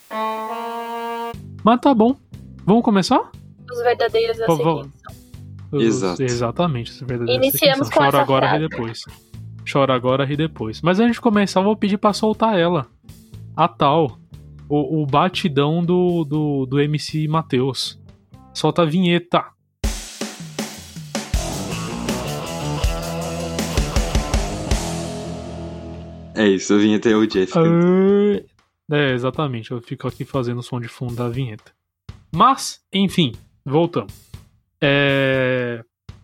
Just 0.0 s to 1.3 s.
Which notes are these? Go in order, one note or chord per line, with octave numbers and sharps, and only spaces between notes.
A3
A#3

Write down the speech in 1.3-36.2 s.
Mas tá bom. Vamos começar? Os verdadeiros assim. Exato. Exatamente, os verdadeiros Iniciamos com Chora agora, frase. ri depois. Chora agora, ri depois. Mas antes de começar, eu vou pedir pra soltar ela. A tal. O, o batidão do, do, do MC Matheus. Solta a vinheta. É isso, a vinheta é o Jeff. É, exatamente. Eu fico aqui fazendo o som de fundo da vinheta. Mas, enfim, voltamos. É...